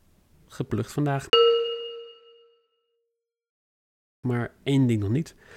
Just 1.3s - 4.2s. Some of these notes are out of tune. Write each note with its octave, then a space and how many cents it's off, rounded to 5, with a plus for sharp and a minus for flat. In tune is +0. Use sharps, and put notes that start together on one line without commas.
A#4 -5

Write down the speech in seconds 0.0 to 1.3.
geplukt vandaag.